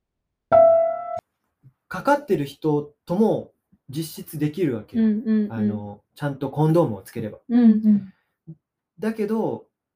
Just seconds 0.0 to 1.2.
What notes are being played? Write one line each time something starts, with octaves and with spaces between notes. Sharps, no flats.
E5 F5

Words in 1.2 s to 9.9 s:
かかってる人とも実質できるわけ。うんうんあの、ちゃんとコンドームをつければ。うんうんだけど、